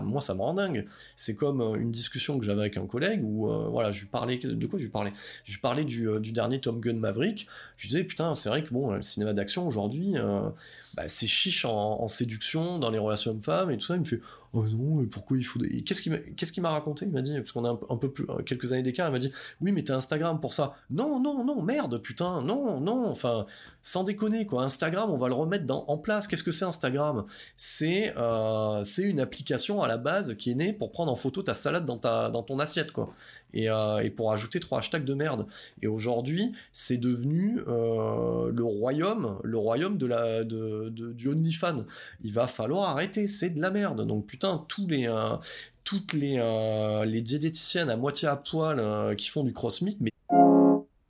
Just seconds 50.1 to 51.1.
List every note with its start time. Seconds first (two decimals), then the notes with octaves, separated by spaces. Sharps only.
50.31 F3 G#3 C#4 F5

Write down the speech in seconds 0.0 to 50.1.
Moi, ça me rend dingue. C'est comme euh, une discussion que j'avais avec un collègue où, euh, voilà, je lui parlais de quoi je lui parlais? Je lui parlais du, euh, dernier Tom Gun Maverick. Je lui disais putain, c'est vrai que bon, le cinéma d'action aujourd'hui, bah, c'est chiche en, séduction, dans les relations hommes-femmes et tout ça. Il me fait oh non, mais pourquoi il faut qu'il qu'est-ce qu'il m'a raconté? Il m'a dit parce qu'on a un, peu plus quelques années d'écart. Il m'a dit oui, mais t'as Instagram pour ça. Non, non, non, merde, putain, non, non. Enfin, sans déconner quoi. Instagram, on va le remettre en place. Qu'est-ce que c'est Instagram? C'est c'est une application à la base qui est née pour prendre en photo ta salade dans, ton assiette, quoi. Et, euh, et pour ajouter trois hashtags de merde. Et aujourd'hui, c'est devenu euh, le royaume, de la, du OnlyFans. Il va falloir arrêter, c'est de la merde. Donc putain, tous les, euh, toutes les, euh, les diététiciennes à moitié à poil euh, qui font du crossfit, mais